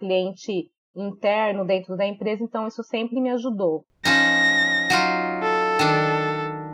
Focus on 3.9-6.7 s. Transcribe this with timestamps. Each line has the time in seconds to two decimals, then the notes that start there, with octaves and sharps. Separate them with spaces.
4.05 F3 C#4 D#4 A#6
4.90 F#3 D#4 F4
5.42 A4
5.79 D#3 D4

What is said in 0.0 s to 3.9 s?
cliente interno dentro da empresa, então isso sempre me ajudou.